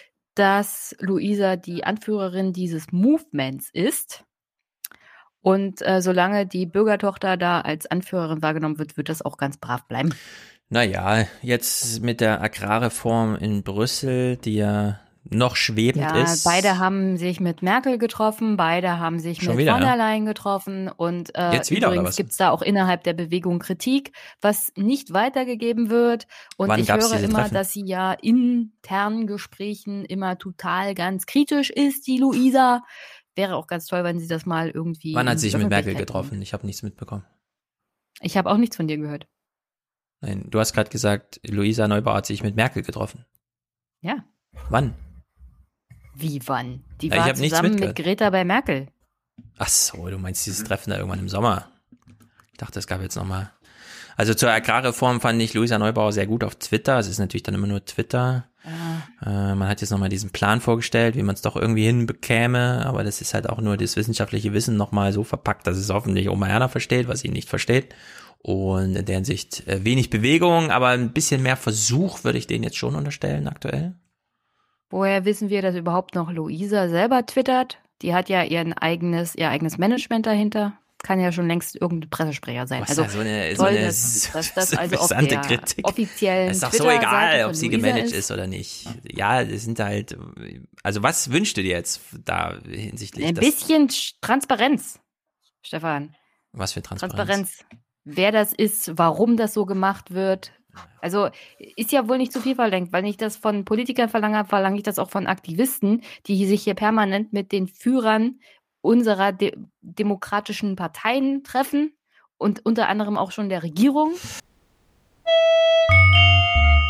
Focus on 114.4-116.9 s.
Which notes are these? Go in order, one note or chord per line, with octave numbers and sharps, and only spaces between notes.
E5
F#2 D#6 C#7
F5 C#7 F7 G7
D2